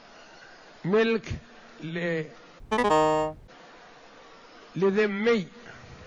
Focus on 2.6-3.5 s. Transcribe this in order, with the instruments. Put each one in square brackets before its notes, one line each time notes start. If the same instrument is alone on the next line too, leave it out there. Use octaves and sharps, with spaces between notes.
[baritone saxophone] A3
B3
G#3
D#3